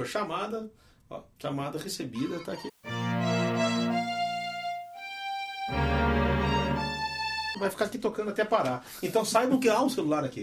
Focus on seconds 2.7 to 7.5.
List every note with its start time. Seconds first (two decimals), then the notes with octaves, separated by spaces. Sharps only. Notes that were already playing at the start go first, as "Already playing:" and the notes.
2.85 A#2 F3 A#3 D5
3.22 E5
3.57 E5
3.92 F5
4.98 G5
5.70 D2 C#3 G3 A#3
6.41 A#5
6.76 A5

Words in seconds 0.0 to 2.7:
Chamada, ó, chamada recebida, tá aqui.